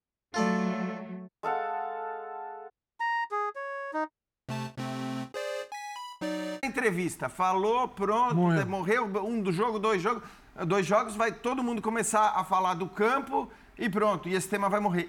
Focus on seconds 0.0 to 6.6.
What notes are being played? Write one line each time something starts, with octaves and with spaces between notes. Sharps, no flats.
F#3 A3 F4 A4 D5
G#3 A4 F5 F#5
A#5
G#4
C#5
D#4
C3 A3 A5
C3 A3 C4
G#4 C5 D5
G#5 B6
B5
F#3 D#4 D5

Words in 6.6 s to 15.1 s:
é. entrevista, falou, pronto, morreu. morreu um do jogo, dois jogos dois jogos, vai todo mundo começar a falar do campo e pronto, e esse tema vai morrer.